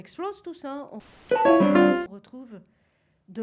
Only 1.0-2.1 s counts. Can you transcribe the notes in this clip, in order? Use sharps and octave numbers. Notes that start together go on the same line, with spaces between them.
B4 A5
E4 F4 C#5
G3 C4 D4
F4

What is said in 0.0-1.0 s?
explose tout ça, on